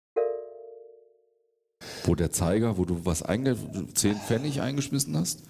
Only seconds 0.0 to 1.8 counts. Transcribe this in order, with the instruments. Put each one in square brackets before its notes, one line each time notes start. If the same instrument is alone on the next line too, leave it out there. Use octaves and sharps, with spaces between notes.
[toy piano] F#4 A4 A#4 D5 E5 F5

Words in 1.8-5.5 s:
Wo der Zeiger, wo du was einge 10 Pfennig eingeschmissen hast.